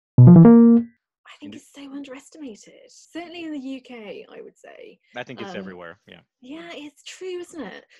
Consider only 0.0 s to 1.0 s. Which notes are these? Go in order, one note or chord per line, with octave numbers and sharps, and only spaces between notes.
B2
F3
E3
A#3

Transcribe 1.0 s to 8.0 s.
I think it's so underestimated. Certainly in the UK, I would say. I think it's um, everywhere. Yeah. Yeah, it's true, isn't it?